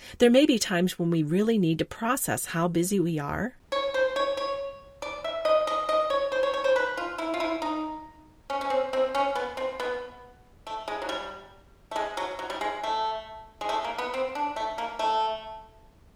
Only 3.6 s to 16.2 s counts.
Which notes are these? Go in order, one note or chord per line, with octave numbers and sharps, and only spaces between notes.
C#5
C5
C#5
C#5
D5
E5
D#5
D#5
D#5
C#5
C5
C#5
C#5
C5
B4
F4
E4
F4
E4
D#4
C#4
C#4
C4
C4
C#4
B3
C4
B3
A3
G#3
F#3
G3
A3
G#3
F#3
F#3
G3
G#3
A3
G#3
A3
A#3
B3
C4
D4
A3
A#3
A3